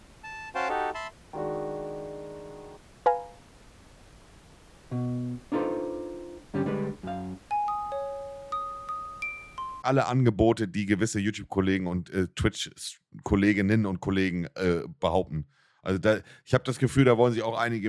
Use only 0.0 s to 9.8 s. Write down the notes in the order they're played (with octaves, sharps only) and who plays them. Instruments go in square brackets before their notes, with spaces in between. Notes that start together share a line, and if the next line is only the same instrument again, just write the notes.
[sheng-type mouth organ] A5
C#4 F#4 C5 F5 G5 A5
D#4 F#4 G4 A4
E5 A5 B5 C6
[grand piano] D#3 G#3 D4 F#4
[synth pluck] B4 F5 G#5 A#5
[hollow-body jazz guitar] B2
D4 D#4 F4 A4 B4 C5
G2 D3 G3 C#4 G4
D3 G3 G#3 B4
F#2 F5
[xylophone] G#5
D#6
C#5
D#6
D#6
D7
C6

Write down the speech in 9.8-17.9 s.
alle Angebote, die gewisse YouTube-Kollegen und äh, Twitch-Kolleginnen und Kollegen äh, behaupten. Also da, ich habe das Gefühl, da wollen sich auch einige